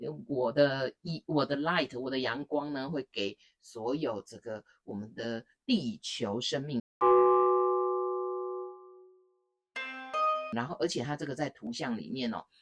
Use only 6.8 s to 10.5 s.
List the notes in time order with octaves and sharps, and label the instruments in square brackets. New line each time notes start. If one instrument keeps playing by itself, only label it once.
[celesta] F#4 B4 G#5 C6 D6
[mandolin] C4
D#5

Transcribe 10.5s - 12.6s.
然后，而且它这个在图像里面哦，